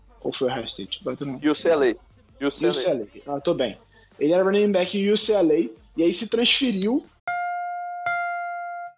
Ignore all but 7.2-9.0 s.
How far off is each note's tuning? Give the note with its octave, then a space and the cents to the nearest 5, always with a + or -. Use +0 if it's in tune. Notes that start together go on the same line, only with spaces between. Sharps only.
F5 +20
F5 +0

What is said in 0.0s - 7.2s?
Ou foi Ohio State? UCLA. UCLA. UCLA. Ah, tô bem. Ele era running back em UCLA e aí se transferiu,